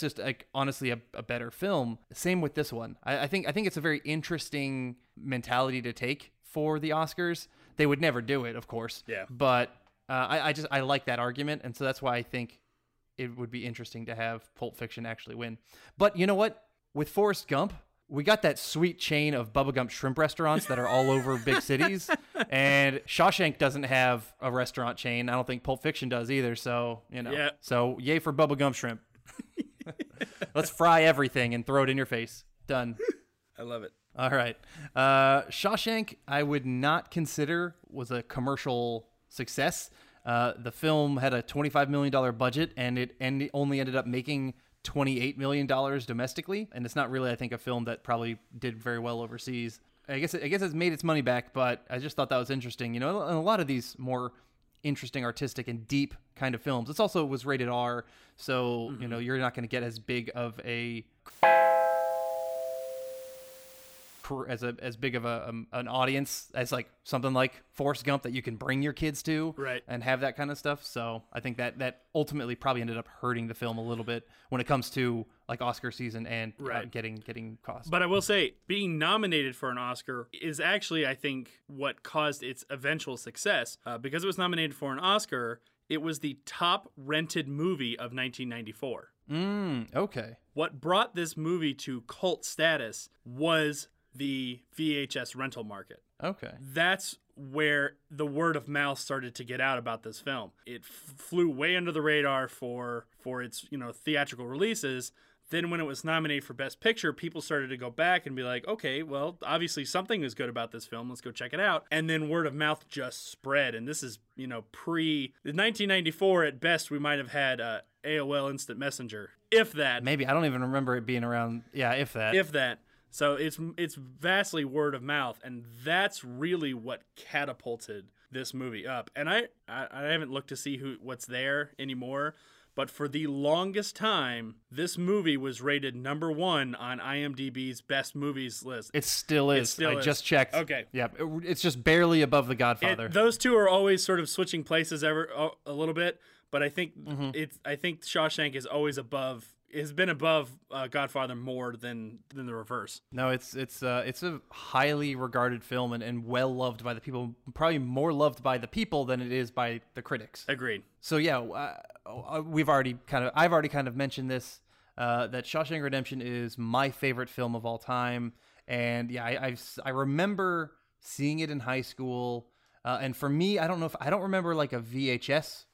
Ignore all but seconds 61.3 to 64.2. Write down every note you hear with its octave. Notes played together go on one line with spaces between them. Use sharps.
C5 E5 G#5